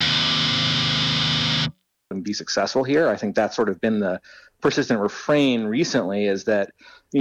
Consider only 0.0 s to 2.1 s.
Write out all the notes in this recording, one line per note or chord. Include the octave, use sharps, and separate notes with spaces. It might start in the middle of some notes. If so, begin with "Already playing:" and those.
D#2 C3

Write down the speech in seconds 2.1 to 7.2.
and be successful here. I think that's sort of been the persistent refrain recently is that you